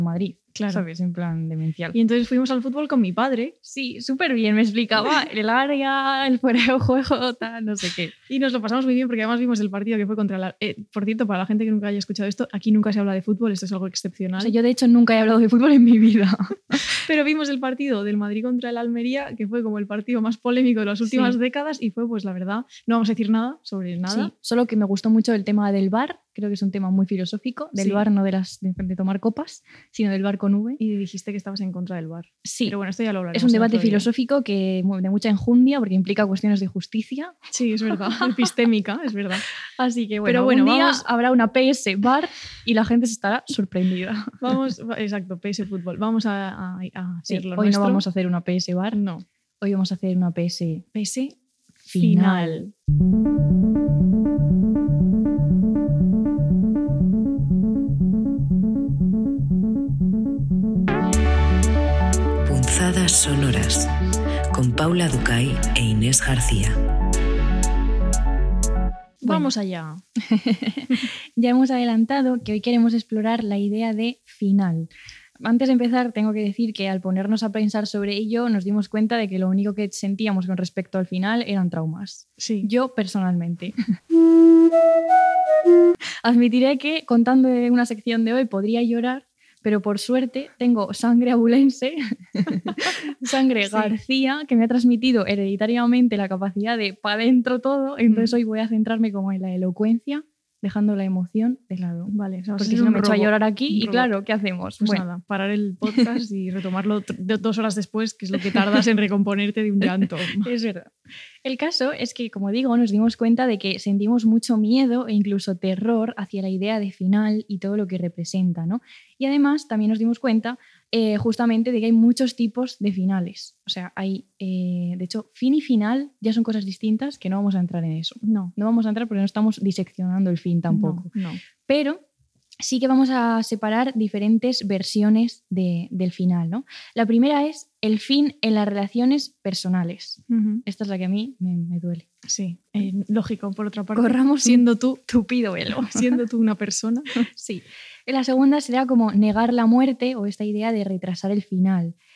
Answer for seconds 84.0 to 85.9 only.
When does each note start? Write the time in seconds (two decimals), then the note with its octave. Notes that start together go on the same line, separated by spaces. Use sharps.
84.11 E4
84.72 E5
85.08 F#5
85.47 D#5
85.65 F4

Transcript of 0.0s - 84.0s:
Madrid, Claro. ¿sabes? En plan demencial. Y entonces fuimos al fútbol con mi padre Sí, súper bien, me explicaba el área, el fuera de juego, tal, no sé qué. y nos lo pasamos muy bien porque además vimos el partido que fue contra la... eh, por cierto, para la gente que nunca haya escuchado esto, aquí nunca se habla de fútbol, esto es algo O excepcional. sea, yo de hecho nunca he hablado de fútbol en mi vida. Pero vimos el partido del Madrid contra el Almería, que fue como el partido más polémico de las últimas Sí. décadas y fue, pues la verdad, no vamos a decir nada sobre nada. Sí, solo que me gustó mucho el tema del bar, creo que es un tema muy filosófico, del Sí. bar no de, las, de, de tomar copas, sino del bar con V. Y dijiste que estabas en contra del bar. Sí, Pero bueno, esto ya lo hablaremos. es un debate filosófico que de mucha enjundia porque implica cuestiones de justicia. Sí, es verdad. Epistémica, es verdad. Así que bueno, Pero bueno bueno, día vamos- habrá una PS bar y la gente se estará sorprendida. Vamos, va- exacto, PS Fútbol. Vamos a, a, a Sí, hoy nuestro. no vamos a hacer una PS bar, No. hoy vamos a hacer una PS PS final. Punzadas Sonoras con Paula Ducay e Inés García. Vamos allá. Ya hemos adelantado que hoy queremos explorar la idea de final. Antes de empezar, tengo que decir que al ponernos a pensar sobre ello, nos dimos cuenta de que lo único que sentíamos con respecto al final eran traumas. Sí. Yo personalmente.